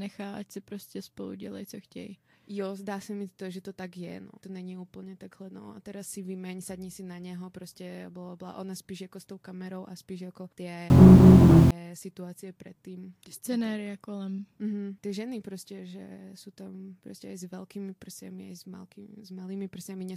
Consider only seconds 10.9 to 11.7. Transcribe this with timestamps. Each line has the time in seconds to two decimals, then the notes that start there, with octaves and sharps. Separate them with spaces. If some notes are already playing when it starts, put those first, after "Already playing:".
Already playing: F2 C3
10.98 F#3
11.19 F#3
11.41 F3
11.49 E3